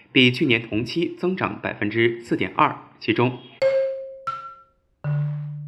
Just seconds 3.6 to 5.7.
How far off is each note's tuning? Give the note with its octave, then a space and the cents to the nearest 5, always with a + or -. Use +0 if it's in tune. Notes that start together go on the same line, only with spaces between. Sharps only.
C5 +40
E6 +45
D3 +5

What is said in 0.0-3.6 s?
比去年同期增长百分之四点二，其中。